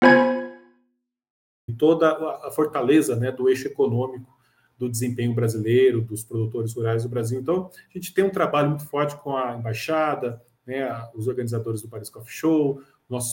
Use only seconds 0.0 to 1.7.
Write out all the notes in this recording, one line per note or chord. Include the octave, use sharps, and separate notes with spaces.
B3 F4 C5 G#5 B5 G#6